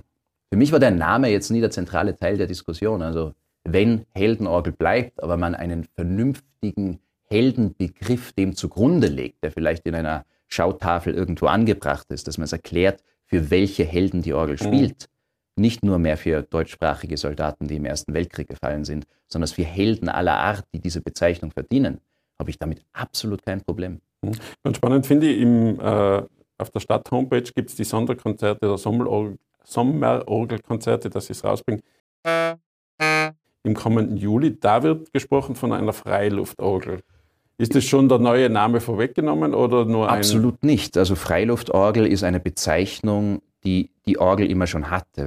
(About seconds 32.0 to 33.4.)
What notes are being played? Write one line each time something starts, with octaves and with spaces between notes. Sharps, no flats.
E3
D#3